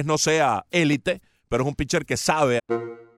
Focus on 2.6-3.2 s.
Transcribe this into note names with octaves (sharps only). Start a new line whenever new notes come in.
A#2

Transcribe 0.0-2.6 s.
no sea élite, pero es un pitcher que sabe